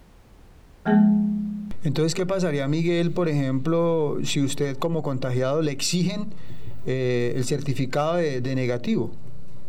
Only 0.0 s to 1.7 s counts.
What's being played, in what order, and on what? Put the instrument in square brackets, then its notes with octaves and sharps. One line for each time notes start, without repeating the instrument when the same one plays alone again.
[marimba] F3 G#3 A#3 G#4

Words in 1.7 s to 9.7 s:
Entonces, ¿qué pasaría, Miguel, por ejemplo, si usted como contagiado le exigen eh, el certificado de, de negativo,